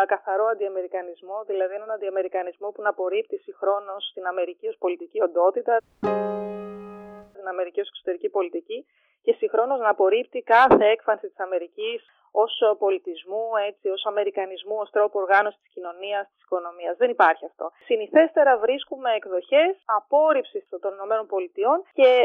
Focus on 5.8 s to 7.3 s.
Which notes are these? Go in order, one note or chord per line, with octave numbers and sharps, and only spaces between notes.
G3 G#4 C5 D#5